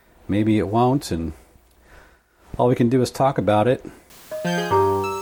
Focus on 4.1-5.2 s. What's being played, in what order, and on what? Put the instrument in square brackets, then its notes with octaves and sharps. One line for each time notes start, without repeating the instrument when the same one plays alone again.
[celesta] D#5
[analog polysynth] F3 G6
G#4
[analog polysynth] G2 [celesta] G4 A#5 D6
[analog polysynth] E6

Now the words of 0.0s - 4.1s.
maybe it won't. And all we can do is talk about it,